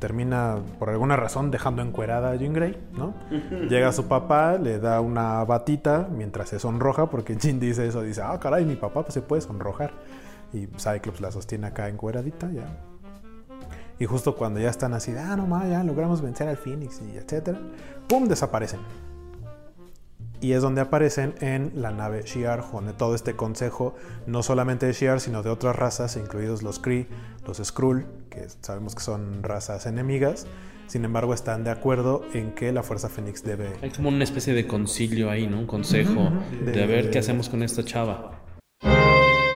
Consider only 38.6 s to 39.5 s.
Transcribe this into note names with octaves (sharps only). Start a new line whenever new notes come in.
C#2 C3 D#3 G#3 C5